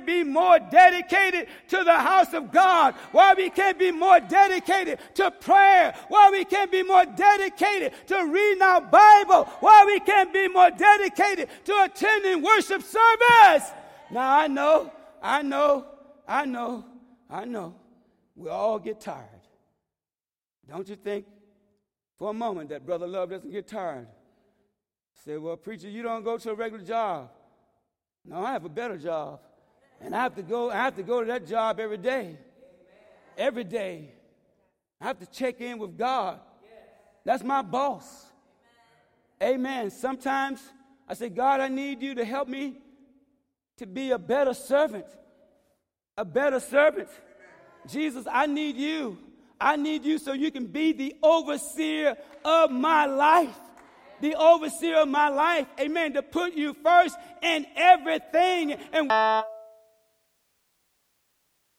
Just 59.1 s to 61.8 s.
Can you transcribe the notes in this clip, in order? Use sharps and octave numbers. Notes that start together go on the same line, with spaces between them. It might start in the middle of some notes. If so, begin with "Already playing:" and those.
Already playing: A3